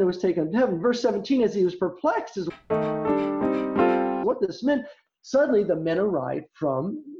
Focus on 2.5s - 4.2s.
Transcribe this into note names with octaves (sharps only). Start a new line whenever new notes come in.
D#3 A3 D#4
G3 D4 A4
G3 C4 D#4
G3 C4 F4 A4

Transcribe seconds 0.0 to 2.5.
was taken to heaven. Verse 17, as he was perplexed as